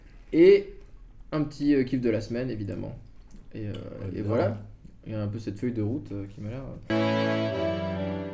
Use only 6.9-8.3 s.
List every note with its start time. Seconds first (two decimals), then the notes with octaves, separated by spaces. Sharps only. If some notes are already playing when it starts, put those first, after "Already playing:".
Already playing: A2 E3 A3 C#4 E4
7.53 F#2 E3 G3 E4
7.99 D4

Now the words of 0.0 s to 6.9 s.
et un petit kiff de la semaine évidemment. Et, et voilà, il y a un peu cette feuille de route euh, qui m'a l'air.